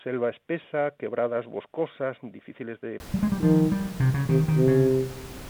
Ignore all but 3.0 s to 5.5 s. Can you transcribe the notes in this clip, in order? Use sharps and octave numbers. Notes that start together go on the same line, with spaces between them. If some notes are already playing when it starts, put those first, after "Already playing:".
G3
G#3
G3
D#3 F3
G3
C3
C#3
C3 D#3
D#3
C3
C#3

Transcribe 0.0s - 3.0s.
selva espesa, quebradas boscosas, difíciles de